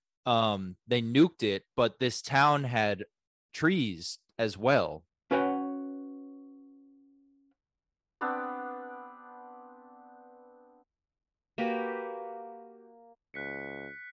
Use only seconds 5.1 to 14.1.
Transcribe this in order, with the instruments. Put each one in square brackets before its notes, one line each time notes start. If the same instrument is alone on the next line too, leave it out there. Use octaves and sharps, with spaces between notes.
[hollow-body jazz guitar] C#4 F#4 B4 C#5 F#5 G5
[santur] B3 C4 D4 D5
[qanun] A#3 F#4 G4 B4
[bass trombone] C#2 [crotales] F#6 B6 C#7